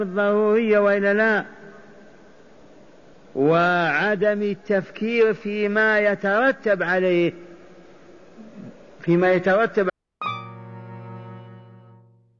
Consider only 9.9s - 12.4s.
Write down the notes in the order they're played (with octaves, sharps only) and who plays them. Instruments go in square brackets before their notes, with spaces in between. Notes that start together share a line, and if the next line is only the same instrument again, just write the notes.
[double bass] A#2 F#3 [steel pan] D6 D#6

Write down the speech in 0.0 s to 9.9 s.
الضرورية وإلا لا. وعدم التفكير فيما يترتب عليه فيما يترتب